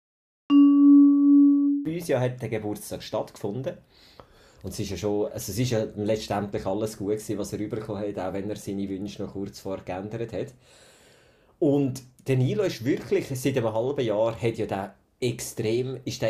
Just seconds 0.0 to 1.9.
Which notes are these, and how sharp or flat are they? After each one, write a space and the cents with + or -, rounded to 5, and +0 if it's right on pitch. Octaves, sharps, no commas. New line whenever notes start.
C#4 +40